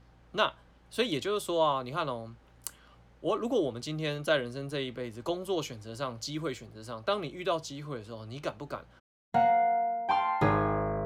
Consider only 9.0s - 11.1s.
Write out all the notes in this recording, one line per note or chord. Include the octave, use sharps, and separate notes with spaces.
A#3 F5 F#5
G5 A5 C6 F6
G#1 G#4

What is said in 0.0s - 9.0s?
那所以也就是说啊，你看哦，我如果我们今天在人生这一辈子工作选择上、机会选择上，当你遇到机会的时候，你敢不敢